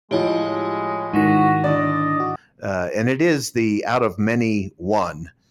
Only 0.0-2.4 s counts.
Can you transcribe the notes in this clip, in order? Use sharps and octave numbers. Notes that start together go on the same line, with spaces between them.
A2 F3 G#3 G4 C#5 D#5
G#2 D#3 D#4 E4 F#4 A#6
D3 D5 D#5
F#4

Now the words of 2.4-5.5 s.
uh, and it is the out of many one